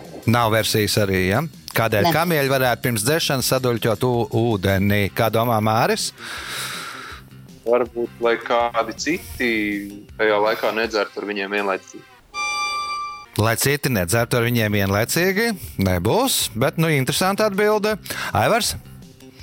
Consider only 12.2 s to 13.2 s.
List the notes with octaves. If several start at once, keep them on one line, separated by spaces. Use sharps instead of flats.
G#4 D6